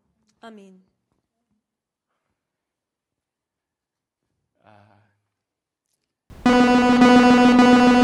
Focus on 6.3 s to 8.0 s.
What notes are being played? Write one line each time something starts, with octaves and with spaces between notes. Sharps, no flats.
B3
B3
B3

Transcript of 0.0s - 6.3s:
Amin. Uh,